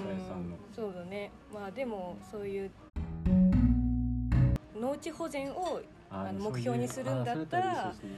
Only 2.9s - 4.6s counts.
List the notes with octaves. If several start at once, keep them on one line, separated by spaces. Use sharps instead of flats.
E2
F#3
A#1 B3
B1 F#2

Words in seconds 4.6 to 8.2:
農地保全をああの目標にするんだったらあ